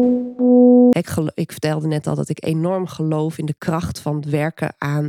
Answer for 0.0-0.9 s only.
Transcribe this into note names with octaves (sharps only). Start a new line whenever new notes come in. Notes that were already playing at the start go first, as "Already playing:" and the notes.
Already playing: B3
B3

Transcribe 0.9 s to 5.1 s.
Ik, vertelde net al dat ik enorm geloof in de kracht van het werken aan